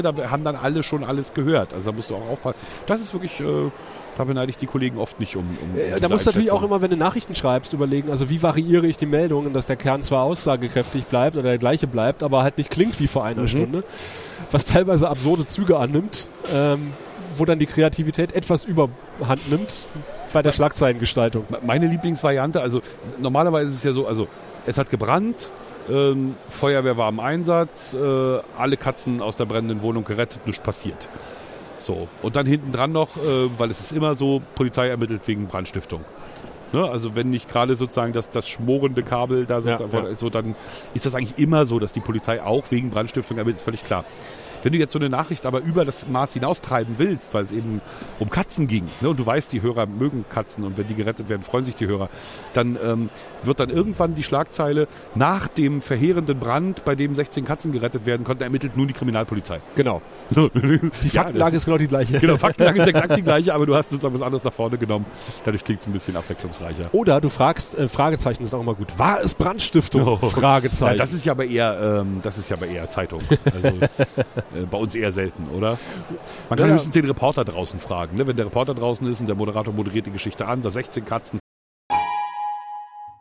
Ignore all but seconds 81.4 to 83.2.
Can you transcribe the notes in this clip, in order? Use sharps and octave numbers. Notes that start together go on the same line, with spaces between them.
G#5 A#5 B5 D7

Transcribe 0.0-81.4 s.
Da haben dann alle schon alles gehört. Also da musst du auch aufpassen. Das ist wirklich, äh, da beneide ich die Kollegen oft nicht um. um, Äh, da musst du natürlich auch immer, wenn du Nachrichten schreibst, überlegen, also wie variiere ich die Meldungen, dass der Kern zwar aussagekräftig bleibt oder der gleiche bleibt, aber halt nicht klingt wie vor einer Mhm. Stunde, was teilweise absurde Züge annimmt, ähm, wo dann die Kreativität etwas überhand nimmt bei der Schlagzeilengestaltung. Meine Lieblingsvariante, also normalerweise ist es ja so, also es hat gebrannt, ähm, Feuerwehr war im Einsatz, äh, alle Katzen aus der brennenden Wohnung gerettet, nichts passiert. So, und dann hinten dran noch, äh, weil es ist immer so, Polizei ermittelt wegen Brandstiftung. Ne? Also wenn nicht gerade sozusagen das, das schmorende Kabel da sozusagen, Ja, ja. so, dann ist das eigentlich immer so, dass die Polizei auch wegen Brandstiftung ermittelt, ist völlig klar. Wenn du jetzt so eine Nachricht aber über das Maß hinaustreiben willst, weil es eben um Katzen ging, ne, und du weißt, die Hörer mögen Katzen und wenn die gerettet werden, freuen sich die Hörer, dann ähm, wird dann irgendwann die Schlagzeile nach dem verheerenden Brand, bei dem 16 Katzen gerettet werden konnten, ermittelt nun die Kriminalpolizei. Genau. So. Die Faktenlage ist genau die gleiche. Genau, Faktenlage ist exakt die gleiche, aber du hast sozusagen was anderes nach vorne genommen. Dadurch klingt es ein bisschen abwechslungsreicher. Oder du fragst, äh, Fragezeichen sind auch immer gut. War es Brandstiftung? Oh. Fragezeichen. Ja, das ist ja aber eher, ähm, das ist ja aber eher Zeitung. Also äh, bei uns eher selten, oder? Man kann Ja, ja. höchstens den Reporter draußen fragen. Ne? Wenn der Reporter draußen ist und der Moderator moderiert die Geschichte an, da 16 Katzen,